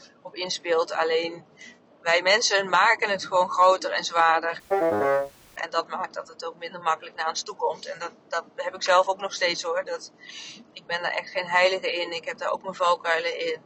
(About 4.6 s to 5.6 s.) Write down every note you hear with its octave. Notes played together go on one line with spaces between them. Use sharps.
G3
E3
G#2
C#3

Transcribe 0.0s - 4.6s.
op inspeelt. Alleen wij mensen maken het gewoon groter en zwaarder.